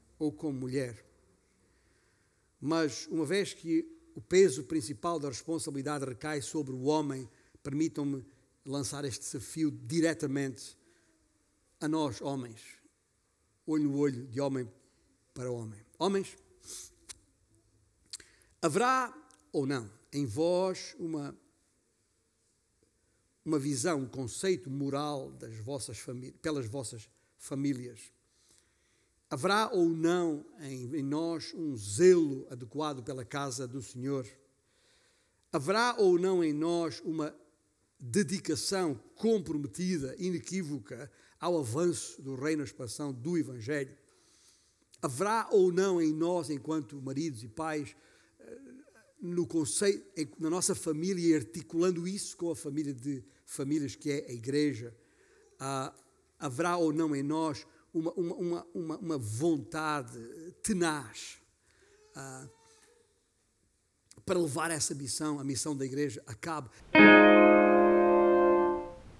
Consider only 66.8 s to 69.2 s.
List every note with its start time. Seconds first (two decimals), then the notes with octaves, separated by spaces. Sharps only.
66.95 G#3 D4 D#4 F4 C5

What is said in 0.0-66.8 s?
ou como mulher. Mas uma vez que o peso principal da responsabilidade recai sobre o homem, permitam-me lançar este desafio diretamente a nós, homens, olho no olho, de homem para homem. Homens, haverá ou não em vós uma, uma visão, um conceito moral das vossas pelas vossas famílias Haverá ou não em, em nós um zelo adequado pela casa do Senhor? Haverá ou não em nós uma dedicação comprometida, inequívoca, ao avanço do reino, a expansão do Evangelho? Haverá ou não em nós, enquanto maridos e pais, no conceito, na nossa família, articulando isso com a família de famílias que é a igreja, ah, haverá ou não em nós uma, uma, uma, uma vontade tenaz uh, para levar essa missão, a missão da igreja, a cabo.